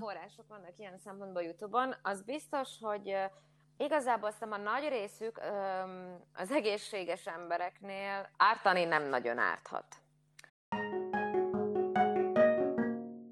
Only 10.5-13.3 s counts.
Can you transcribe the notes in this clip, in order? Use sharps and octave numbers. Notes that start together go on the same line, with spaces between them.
G#3 A#5
F#4
G#3 G#5
F#4
G#3
F#4
G#3 F#5
F#4
A#3 D#5
C#4 F#4
A#3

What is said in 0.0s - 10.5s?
források vannak ilyen szempontból YouTube-on. Az biztos, hogy uh, igazából aztán a nagy részük um, az egészséges embereknél ártani nem nagyon árthat.